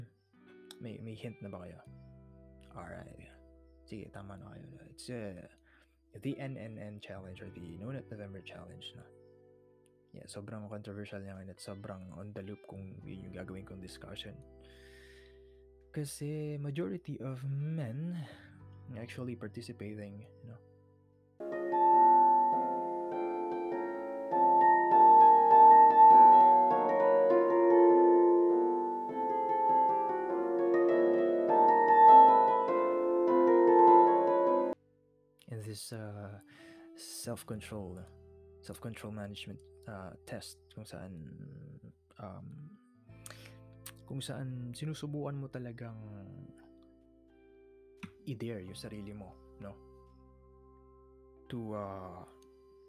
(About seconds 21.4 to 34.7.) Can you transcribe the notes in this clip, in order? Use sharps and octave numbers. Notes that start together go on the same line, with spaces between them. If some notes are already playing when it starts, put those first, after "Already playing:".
Already playing: G#3 C#4 F4
D#5
A5
G3 B3 E4
F3 G#3 C4 F4
A3 D4 F4 G5
G5
A3 C#4 E4 A#5
F3 G#3 C4 A5
A#5
G3 A#3 D4 A5
G#5
G3 A#3 D#4 A5
A#5
A5
F#3 B3 E4 G5
E5
F5
F#3 A#3 D#4 C#5
A#4
B4
A#3 C#4 E4 F4
A#4
A4
G#3 C4 F4
G3 B3 E4
A3 C4 E4 A4
G#4
A4
G3 C4 E4 G#4
G4
F#4
F#3 A#3 C#4 F4
C#5
D#5
F3 G#3 B3 E4 E5
D#5 E5
G3 A#3 D#4 A5
A#5
A5
G#3 C4 E4 E5
B4
B4
A3 D4 F4 C5
A3 C4 F4 B4
A#4
A4
C5
F3 G#3 C#4 E4 B4
C#5
B4
G#3 C4 D#4 B4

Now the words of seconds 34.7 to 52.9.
in this uh, self-control, self-control management uh, test kung saan um, kung saan sinusubukan mo talagang i-dare yung sarili mo, no? To uh,